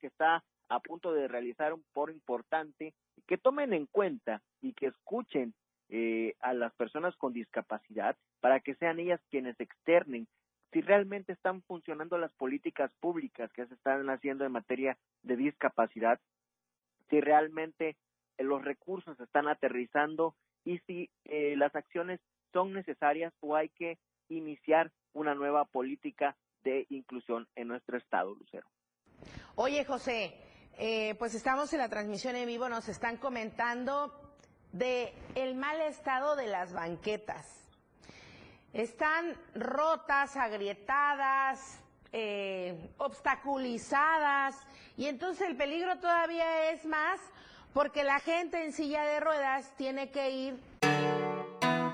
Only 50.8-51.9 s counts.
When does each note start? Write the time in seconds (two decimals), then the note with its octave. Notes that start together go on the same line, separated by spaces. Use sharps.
50.82 D3 F#3 D4 F#4 A4 A#4
51.62 E3 B3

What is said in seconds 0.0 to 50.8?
que está a punto de realizar un foro importante, que tomen en cuenta y que escuchen eh, a las personas con discapacidad para que sean ellas quienes externen si realmente están funcionando las políticas públicas que se están haciendo en materia de discapacidad, si realmente eh, los recursos están aterrizando y si eh, las acciones son necesarias o hay que iniciar una nueva política de inclusión en nuestro estado, Lucero. Oye, José, eh, pues estamos en la transmisión en vivo, nos están comentando de el mal estado de las banquetas. Están rotas, agrietadas, eh, obstaculizadas y entonces el peligro todavía es más porque la gente en silla de ruedas tiene que ir